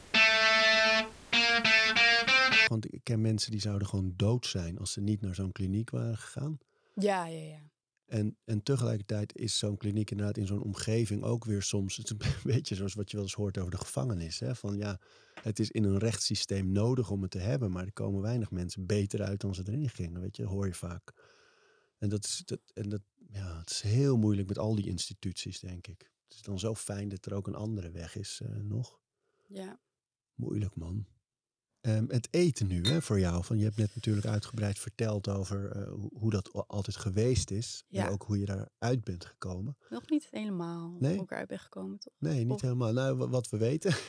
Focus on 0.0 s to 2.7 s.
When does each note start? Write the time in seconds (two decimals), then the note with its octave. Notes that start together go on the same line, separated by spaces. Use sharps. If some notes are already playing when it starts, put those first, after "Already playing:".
0.15 A3
1.33 A#3
1.65 A3
1.96 A#3
2.28 C4
2.52 A3